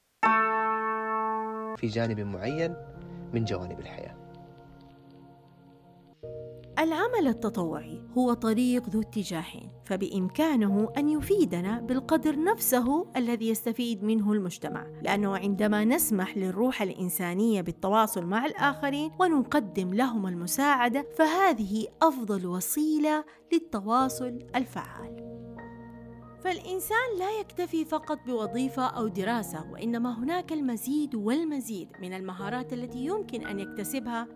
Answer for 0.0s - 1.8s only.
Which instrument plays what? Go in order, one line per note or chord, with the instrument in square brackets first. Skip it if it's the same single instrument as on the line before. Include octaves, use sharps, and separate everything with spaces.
[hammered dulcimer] A3 A4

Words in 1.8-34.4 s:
في جانب معين من جوانب الحياة. العمل التطوعي هو طريق ذو اتجاهين فبإمكانه أن يفيدنا بالقدر نفسه الذي يستفيد منه المجتمع لأنه عندما نسمح للروح الإنسانية بالتواصل مع الآخرين ونقدم لهم المساعدة فهذه أفضل وسيلة للتواصل الفعال. فالإنسان لا يكتفي فقط بوظيفة أو دراسة وإنما هناك المزيد والمزيد من المهارات التي يمكن أن يكتسبها